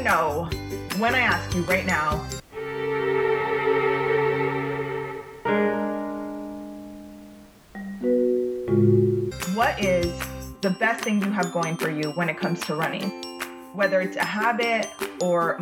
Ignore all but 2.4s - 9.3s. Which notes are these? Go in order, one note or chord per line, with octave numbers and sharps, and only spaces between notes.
C#3 G4 A4 A#4
G#3 D4 A#4
G3
B3 F#4 B4
A2 C#3 G#3 F4 F#4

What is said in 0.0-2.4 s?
know, when I ask you right now,